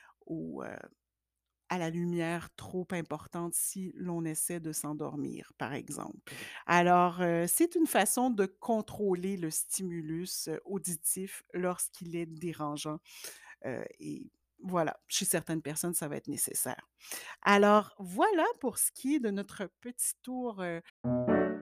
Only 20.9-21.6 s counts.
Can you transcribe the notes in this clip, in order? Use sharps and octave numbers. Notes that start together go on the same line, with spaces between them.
B2
F#3 A3 D4 F#4